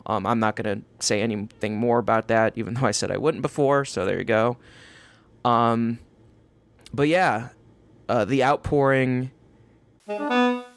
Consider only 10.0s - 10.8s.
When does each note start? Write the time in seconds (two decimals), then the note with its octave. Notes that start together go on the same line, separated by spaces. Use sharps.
10.09 G#3
10.19 D4
10.30 B3